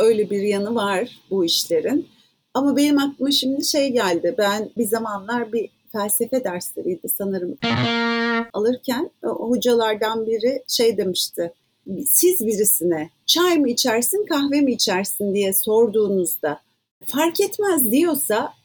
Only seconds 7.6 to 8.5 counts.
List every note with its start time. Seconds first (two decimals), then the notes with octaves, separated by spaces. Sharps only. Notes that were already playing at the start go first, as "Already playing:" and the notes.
7.64 A#3
7.70 A#2
7.77 B2
7.83 A#3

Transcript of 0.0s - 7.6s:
öyle bir yanı var bu işlerin. Ama benim aklıma şimdi şey geldi. Ben bir zamanlar bir felsefe dersleriydi sanırım